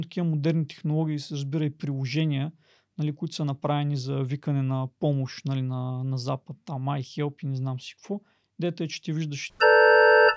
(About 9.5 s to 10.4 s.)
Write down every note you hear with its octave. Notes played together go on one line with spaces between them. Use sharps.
A4 B4 D5 A5 A#5 G6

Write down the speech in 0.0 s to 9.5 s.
такива модерни технологии, се разбира и приложения, нали, които са направени за викане на помощ нали, на, на Запад, там iHelp и не знам си какво. Дета е, че ти виждаш